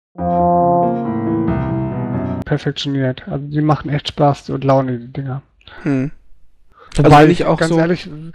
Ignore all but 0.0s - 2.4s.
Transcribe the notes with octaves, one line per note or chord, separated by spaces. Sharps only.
F2 F3
F2
C#3
A#3
A2
E3
C2
C2
B2
F#2